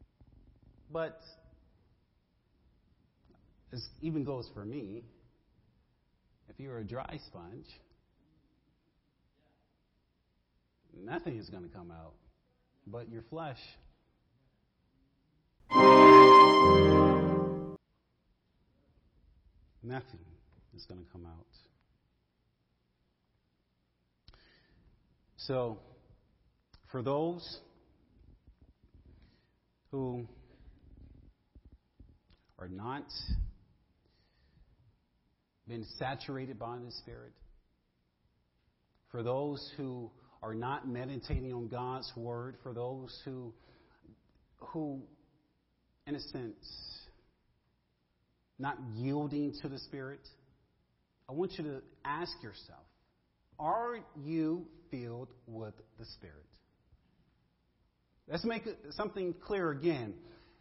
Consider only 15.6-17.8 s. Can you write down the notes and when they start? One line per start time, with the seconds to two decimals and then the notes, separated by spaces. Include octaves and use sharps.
15.73 C3 G3 C4 D#4 C6
16.58 F2 D#3 G3 C4